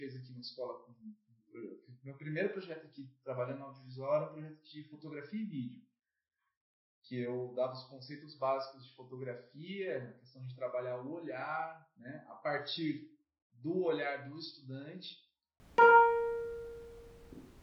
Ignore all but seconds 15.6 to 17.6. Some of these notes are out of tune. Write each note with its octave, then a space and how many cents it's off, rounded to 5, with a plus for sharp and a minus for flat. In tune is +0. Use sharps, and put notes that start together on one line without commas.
A#4 +0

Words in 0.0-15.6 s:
fez aqui na escola com meu primeiro projeto aqui, trabalhando no audiovisual, era um projeto de fotografia e vídeo. Que eu dava os conceitos básicos de fotografia, a questão de trabalhar o olhar, né, a partir do olhar do estudante,